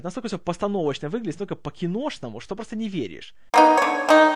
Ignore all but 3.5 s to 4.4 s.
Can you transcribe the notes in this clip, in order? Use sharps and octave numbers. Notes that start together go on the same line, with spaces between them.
A#3 B3 D#4
D3 C#5
D#3 D#4